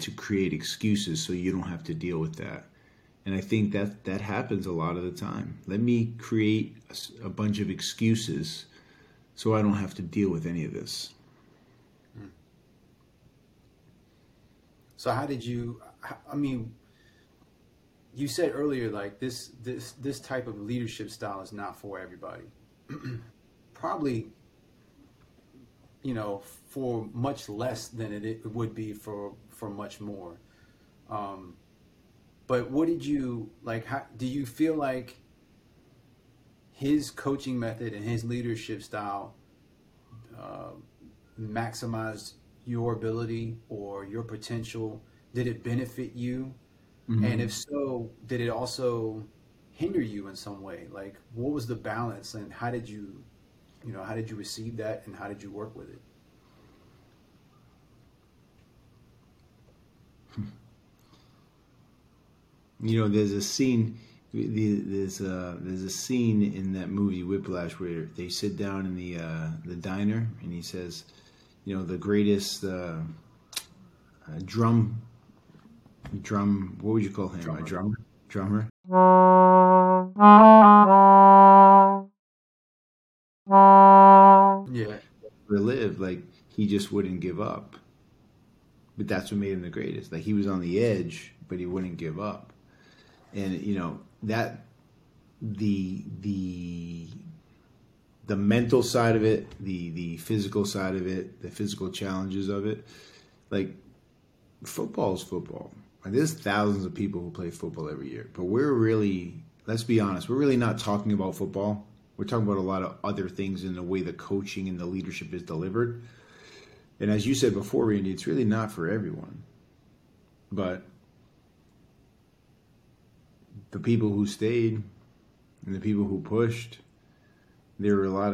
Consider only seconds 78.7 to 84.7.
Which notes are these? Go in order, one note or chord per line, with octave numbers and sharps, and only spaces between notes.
F#3
G#3
A3
G#3
G3
G3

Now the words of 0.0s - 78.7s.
to create excuses so you don't have to deal with that. And I think that that happens a lot of the time. Let me create a, a bunch of excuses so I don't have to deal with any of this. Hmm. So how did you? I mean, you said earlier like this this this type of leadership style is not for everybody. Probably you know, for much less than it, it would be for for much more. Um, but what did you like? How, do you feel like his coaching method and his leadership style uh, maximized your ability or your potential? Did it benefit you? Mm-hmm. And if so, did it also hinder you in some way? Like, what was the balance, and how did you you know, how did you receive that and how did you work with it? You know, there's a scene. There's a there's a scene in that movie Whiplash where they sit down in the uh, the diner and he says, you know, the greatest uh, uh, drum drum. What would you call him? Drummer. A drummer. Drummer.